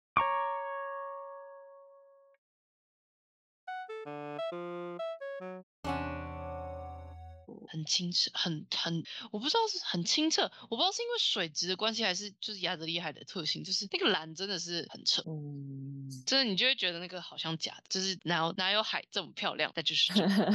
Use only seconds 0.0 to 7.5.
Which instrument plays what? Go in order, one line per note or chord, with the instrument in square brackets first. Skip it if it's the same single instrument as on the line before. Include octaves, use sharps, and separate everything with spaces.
[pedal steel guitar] C#5 A#5 C#6 D6
[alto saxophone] F#5
A4
D3
E5
F3
E5
C#5
F#3
[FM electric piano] E2 C#5 F#5 [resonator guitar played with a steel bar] C3 C#4 D4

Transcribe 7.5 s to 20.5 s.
很清澈，很很，我不知道是很清澈，我不知道是因为水质的关系且还是就是亚德利海的特性，就是那个蓝真的是很扯，嗯，真的你就会觉得那个好像假的，就是哪有哪有海这么漂亮，但就是